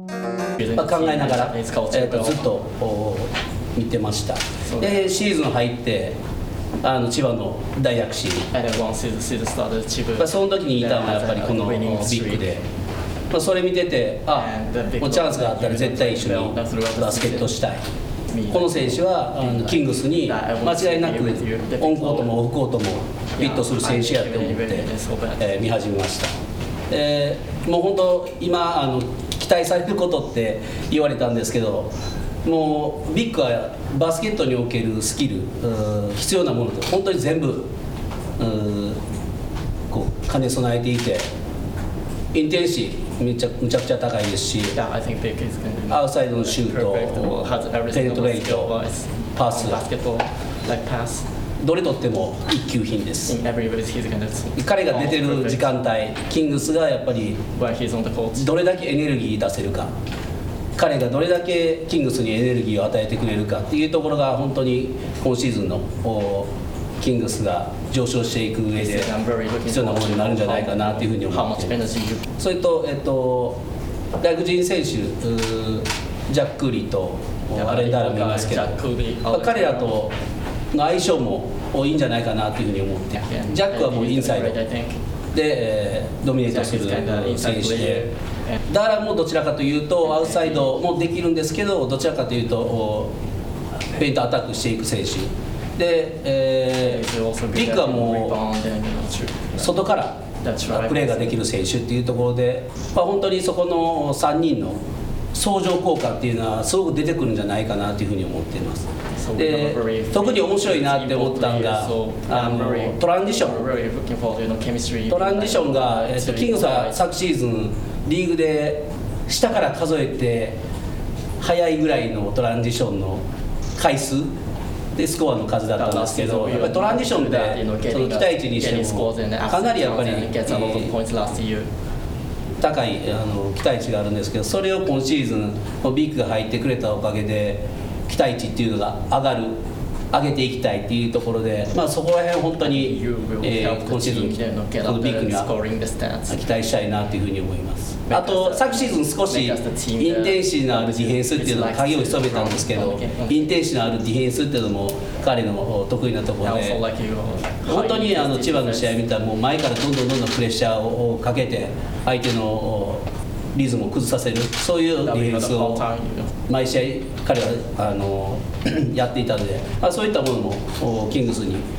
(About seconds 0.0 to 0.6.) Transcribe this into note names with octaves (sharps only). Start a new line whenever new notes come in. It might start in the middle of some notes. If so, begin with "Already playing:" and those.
Already playing: F#3
A#3 D#4
A#2
F3 A#3 D4 G4